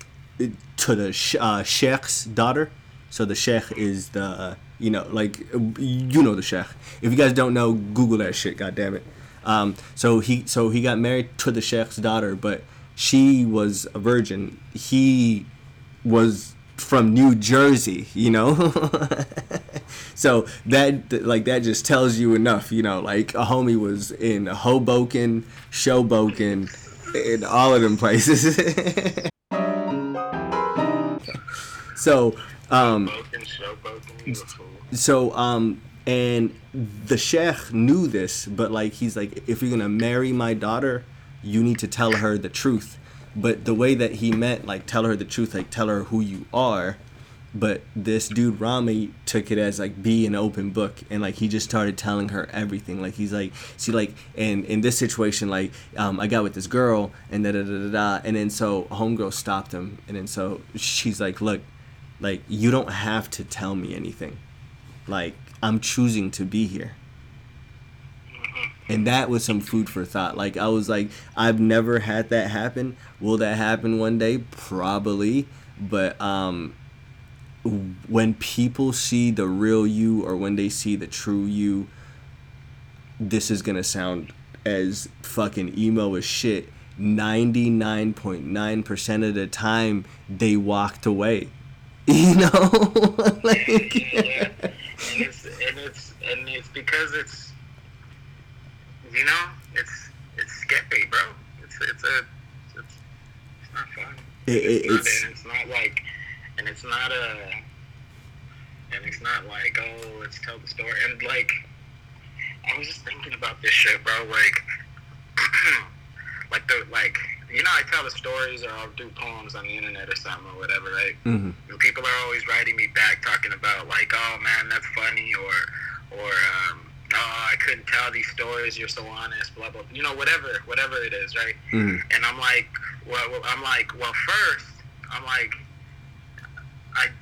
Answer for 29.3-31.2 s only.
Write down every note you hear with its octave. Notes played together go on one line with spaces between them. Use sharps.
F#3 G3 D4 C#5 D#5 E5
C#3 A#5
C5 F#5 D#6
D1 F2 E3 G4 G6
G#4 A#4 B4 B5 C6 E6
C3 E3 D4 D#4 D#5 A#5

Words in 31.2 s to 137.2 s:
so um, Boken, show Boken, you're a fool. so um and the sheikh knew this but like he's like if you're gonna marry my daughter you need to tell her the truth but the way that he meant like tell her the truth like tell her who you are But this dude Ramy took it as like be an open book, and like he just started telling her everything. Like he's like, see, like, and in this situation, like, um, I got with this girl, and da da da da and then so homegirl stopped him, and then so she's like, look, like you don't have to tell me anything, like I'm choosing to be here. And that was some food for thought. Like i was like i've never had that happen. Will that happen one day? Probably. But um when people see the real you or when they see the true you this is gonna sound as fucking emo as shit 99.9% of the time they walked away you know like, yeah, and it's and it's and it's because it's you know it's it's scary, bro. It's it's a it's, it's not fun. It- it- not, it's- and it's not like and it's not a and it's not like oh let's tell the story and like I was just thinking about this shit, bro. Like like the like you know I tell the stories or I'll do poems on the internet or something or whatever, right? Mhm. People are always writing me back talking about like, oh man, that's funny, or or um, oh I couldn't tell these stories. You're so honest, blah blah. You know, whatever, whatever it is, right? Mhm. And I'm like, well, I'm like, well, first, I'm like, I